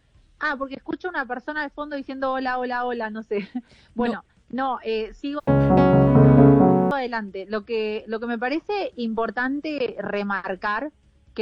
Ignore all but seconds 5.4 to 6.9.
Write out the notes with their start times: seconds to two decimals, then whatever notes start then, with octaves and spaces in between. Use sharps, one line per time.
5.47 C#2 C#4
5.70 F#3
5.77 C#4
5.92 C#2
6.07 B3
6.15 C#2 A3
6.24 B3
6.37 C#3 A3
6.60 F#3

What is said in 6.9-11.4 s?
adelante. Lo que, lo que me parece importante remarcar, que